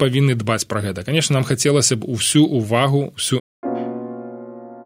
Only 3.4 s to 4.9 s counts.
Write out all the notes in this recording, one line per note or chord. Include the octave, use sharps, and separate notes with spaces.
B2 A#3 C#4 F4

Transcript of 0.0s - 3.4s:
павінны дбаць пра гэта. Конечно нам хацелася б усю увагу всю